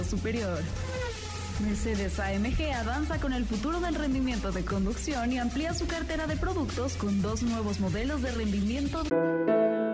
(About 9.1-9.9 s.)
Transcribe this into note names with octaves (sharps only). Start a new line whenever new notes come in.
E3 B4
A3